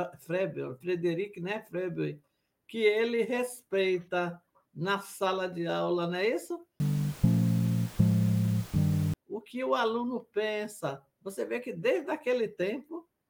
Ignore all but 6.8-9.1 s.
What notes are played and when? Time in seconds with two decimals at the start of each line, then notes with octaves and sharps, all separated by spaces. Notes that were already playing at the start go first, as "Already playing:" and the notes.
Already playing: D3 G3 B3 D4
7.23 A#2 F3 A3 C#4
7.99 A2 F3 G#3
8.73 G2 D#3 G3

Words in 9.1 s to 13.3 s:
o que o aluno pensa. Você vê que desde aquele tempo